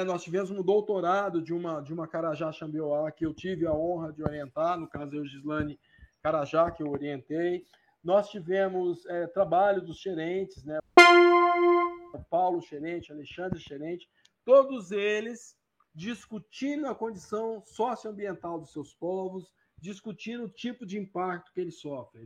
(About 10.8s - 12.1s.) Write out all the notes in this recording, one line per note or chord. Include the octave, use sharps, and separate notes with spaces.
F4 C6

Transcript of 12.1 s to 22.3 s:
O Paulo Xerente, Alexandre Xerente, todos eles discutindo a condição socioambiental dos seus povos, discutindo o tipo de impacto que eles sofrem,